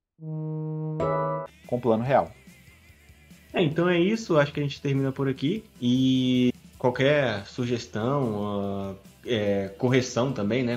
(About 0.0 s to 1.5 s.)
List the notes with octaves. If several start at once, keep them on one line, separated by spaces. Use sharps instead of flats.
D#3
G#4 B4 C#5 E5 B5 D6